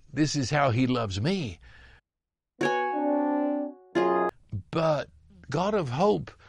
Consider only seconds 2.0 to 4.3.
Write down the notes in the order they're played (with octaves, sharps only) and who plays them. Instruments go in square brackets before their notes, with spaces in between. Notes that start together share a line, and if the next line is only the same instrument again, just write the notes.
[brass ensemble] B3 [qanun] F#4 C#5 G#5
[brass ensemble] C4 D4
[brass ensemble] B1 F#2 [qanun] F4 G#4 D#5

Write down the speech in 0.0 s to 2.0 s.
this is how he loves me.